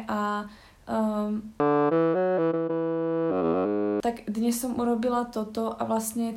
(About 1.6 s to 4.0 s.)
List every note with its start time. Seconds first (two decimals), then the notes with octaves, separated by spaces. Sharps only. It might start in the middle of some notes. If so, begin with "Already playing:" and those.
Already playing: D3
1.91 E3
2.14 F#3
2.38 E3
2.53 E3
2.69 E3
3.31 F#2
3.42 E2
3.54 F#2
3.65 G#2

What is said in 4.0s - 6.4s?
tak dnes som urobila toto a vlastne